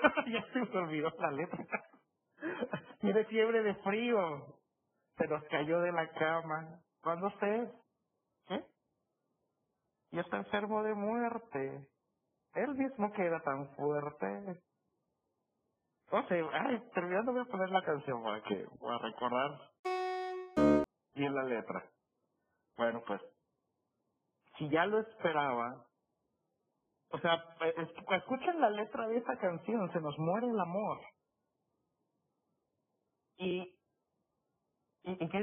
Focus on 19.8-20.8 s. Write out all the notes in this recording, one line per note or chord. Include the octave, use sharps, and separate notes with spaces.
F#4
D2 D#4